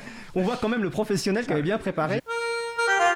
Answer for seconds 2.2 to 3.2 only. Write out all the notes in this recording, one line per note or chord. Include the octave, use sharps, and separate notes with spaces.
A#4
A#4
G4
F4